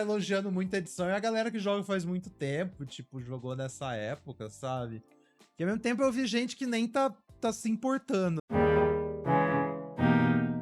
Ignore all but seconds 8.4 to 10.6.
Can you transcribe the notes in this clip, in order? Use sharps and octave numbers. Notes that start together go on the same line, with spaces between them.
D#2 C#3 G3
C#3 E3 G#3
E2 B2 A#3 D#4 G4